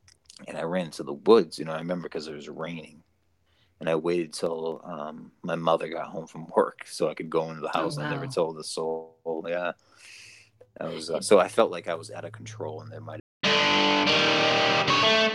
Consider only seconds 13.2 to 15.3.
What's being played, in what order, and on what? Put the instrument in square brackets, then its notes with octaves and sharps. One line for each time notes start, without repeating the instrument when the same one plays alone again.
[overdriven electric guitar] G2 D3
D#3 G3
D3 C#5
A3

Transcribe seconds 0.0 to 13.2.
and I ran to the woods. You know, I remember because it was raining, and I waited till um, my mother got home from work so I could go into the Oh, house. I never told a soul. Yeah. I was uh, so I felt like I was out of control, and there might